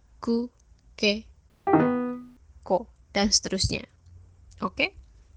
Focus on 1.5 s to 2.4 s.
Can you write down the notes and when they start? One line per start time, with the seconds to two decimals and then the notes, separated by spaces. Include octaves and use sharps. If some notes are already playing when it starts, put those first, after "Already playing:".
1.67 G4
1.73 D#3
1.80 B3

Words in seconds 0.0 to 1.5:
Ku, Ke,